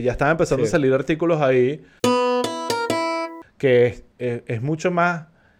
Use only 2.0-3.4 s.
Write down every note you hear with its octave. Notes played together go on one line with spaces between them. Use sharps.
B3
E4
A#4
E4